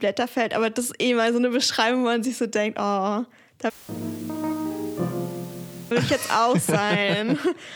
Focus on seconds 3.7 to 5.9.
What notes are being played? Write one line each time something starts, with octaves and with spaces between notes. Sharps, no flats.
G#2 F3 A#3 D#4
E4
D#4
D#4
G4
G#4
C2 C3 F3 G#3 B3 D5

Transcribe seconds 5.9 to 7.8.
will ich jetzt auch sein.